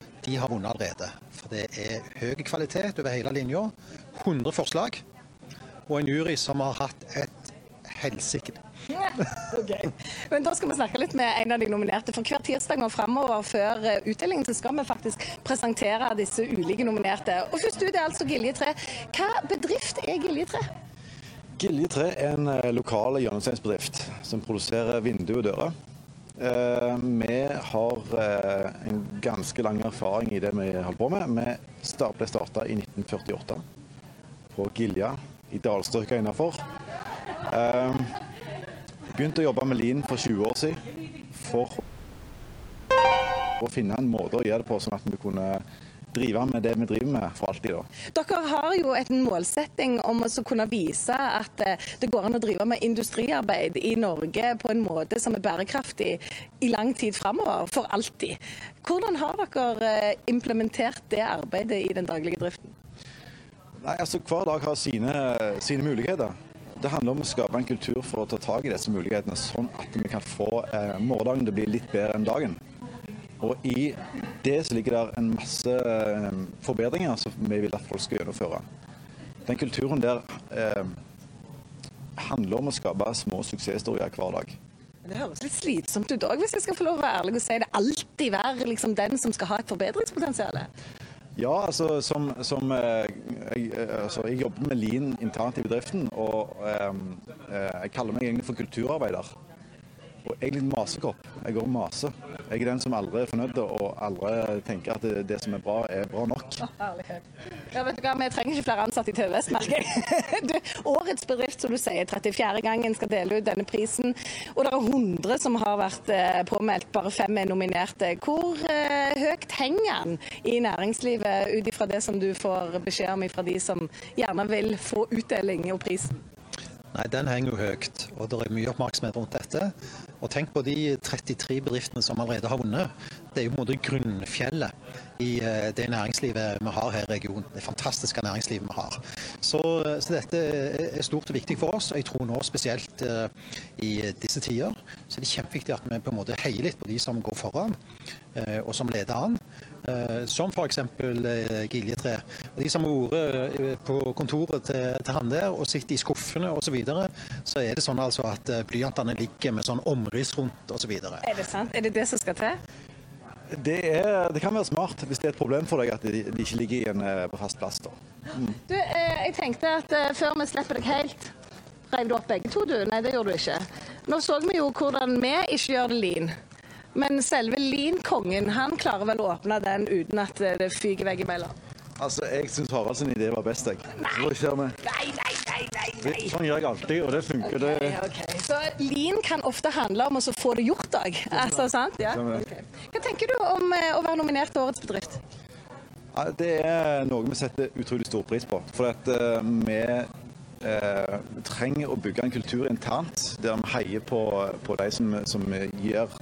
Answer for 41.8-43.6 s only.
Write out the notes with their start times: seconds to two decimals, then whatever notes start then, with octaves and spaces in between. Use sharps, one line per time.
42.91 C5
42.98 A#5
43.05 G5
43.12 F#5